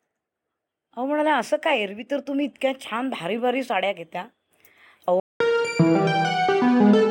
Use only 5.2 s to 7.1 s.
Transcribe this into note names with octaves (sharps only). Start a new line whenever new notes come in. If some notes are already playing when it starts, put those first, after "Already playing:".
A#4
D7
E3
G3
G5
F#5
G4
B3
G#3
A4